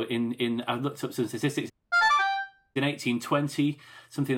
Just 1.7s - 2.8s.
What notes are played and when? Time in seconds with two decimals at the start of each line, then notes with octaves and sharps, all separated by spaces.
1.92 F5
2.01 A5
2.10 D6
2.19 G5